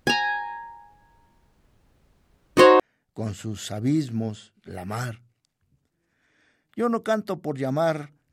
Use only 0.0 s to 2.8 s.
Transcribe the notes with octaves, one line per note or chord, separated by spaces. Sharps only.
G#5 A#5
D#4 F#4 C5 C#5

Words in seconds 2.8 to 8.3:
con sus abismos, la mar. Yo no canto por llamar